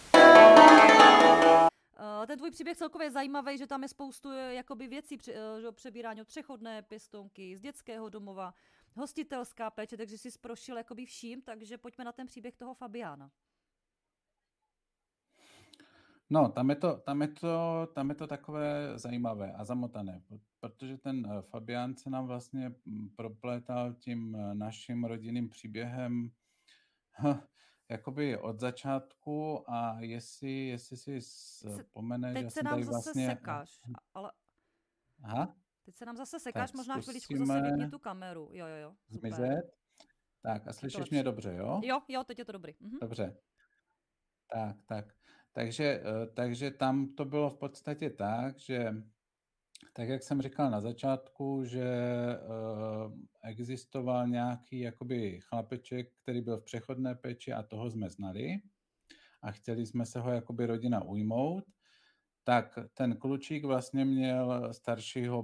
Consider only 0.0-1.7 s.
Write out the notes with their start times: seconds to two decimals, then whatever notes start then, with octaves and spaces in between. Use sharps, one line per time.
0.14 B2 E4
0.35 A3
0.56 A3 D#4
0.68 G#4
0.78 A3
0.89 A4
0.99 B3 G#4
1.20 E3
1.42 E3